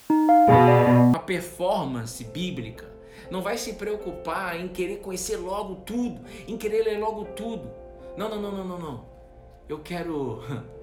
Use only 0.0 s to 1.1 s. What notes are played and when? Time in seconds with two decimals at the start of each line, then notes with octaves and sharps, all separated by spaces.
0.10 D#4
0.29 F5
0.48 B2 G#4
0.68 D5
0.87 B3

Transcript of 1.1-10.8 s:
a performance bíblica, não vai se preocupar em querer conhecer logo tudo, em querer ler logo tudo. Não, não, não, não, não, não. Eu quero